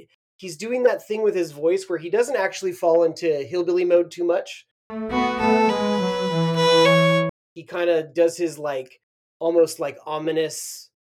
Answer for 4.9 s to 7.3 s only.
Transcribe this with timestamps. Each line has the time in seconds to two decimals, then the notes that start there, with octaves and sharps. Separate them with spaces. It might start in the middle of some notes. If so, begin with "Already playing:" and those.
Already playing: A3
5.11 B3 F#4
5.40 A3 A4
5.69 G#3 B4
5.98 F#3
6.27 E3
6.56 B4
6.85 C#5